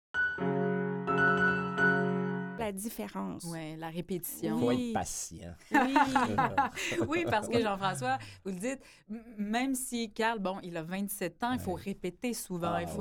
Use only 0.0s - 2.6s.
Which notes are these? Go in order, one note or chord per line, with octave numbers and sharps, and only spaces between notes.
F#6
C#3 F#3
C#3 F#3 E6
F#6
E6
F#6
E6
C#3 F#3 F#6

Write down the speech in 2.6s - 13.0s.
la différence. Oui, la Il répétition. faut Oui. être patient. Oui. oui, parce que Jean-François, vous le dites, même si Carl, bon, il a 27 ans, il faut répéter souvent, Ah, il faut